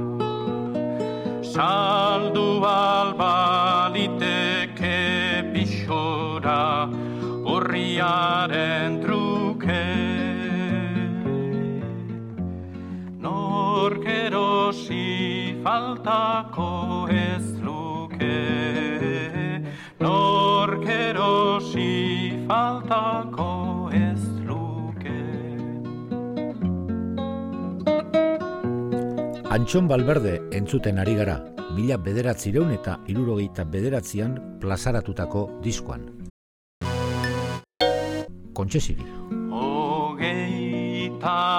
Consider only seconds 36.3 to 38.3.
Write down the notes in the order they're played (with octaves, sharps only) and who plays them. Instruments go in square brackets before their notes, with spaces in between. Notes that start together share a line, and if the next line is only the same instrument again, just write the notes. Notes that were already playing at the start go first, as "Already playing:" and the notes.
[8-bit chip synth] F2 B2 B4
[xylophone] A6
[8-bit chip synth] G1 D#4 [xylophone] B4 C#5 F#5